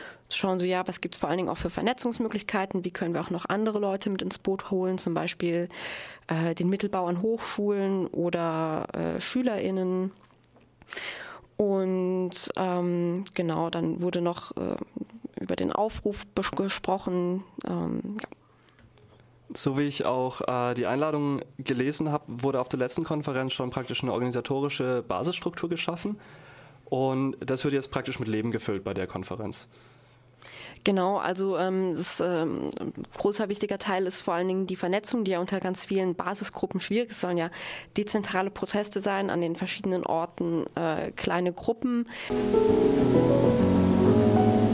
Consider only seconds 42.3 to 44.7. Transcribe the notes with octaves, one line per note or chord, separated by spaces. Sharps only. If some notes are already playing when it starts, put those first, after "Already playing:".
Already playing: B2 G#4
G#3
G#3 A4
B1
C#3
E1
E3 B4
E1 C#5
F#1 B4
F#2
F#2
F#1
F#4
A1 G#4
G#2
A1 F#5
A3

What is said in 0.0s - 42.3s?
zu schauen, so ja, was gibt es vor allen Dingen auch für Vernetzungsmöglichkeiten? Wie können wir auch noch andere Leute mit ins Boot holen? Zum Beispiel äh, den Mittelbau an Hochschulen oder äh, SchülerInnen. Und ähm, genau, dann wurde noch äh, über den Aufruf gesprochen. Ähm, ja. So wie ich auch äh, die Einladung gelesen habe, wurde auf der letzten Konferenz schon praktisch eine organisatorische Basisstruktur geschaffen. Und das wird jetzt praktisch mit Leben gefüllt bei der Konferenz. Genau, also ähm, das ähm, großer wichtiger Teil ist vor allen Dingen die Vernetzung, die ja unter ganz vielen Basisgruppen schwierig ist. Es sollen ja dezentrale Proteste sein an den verschiedenen Orten, äh, kleine Gruppen,